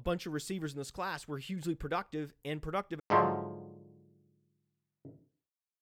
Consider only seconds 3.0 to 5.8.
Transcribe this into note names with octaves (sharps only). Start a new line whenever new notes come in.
G#2 D3 F3 F#3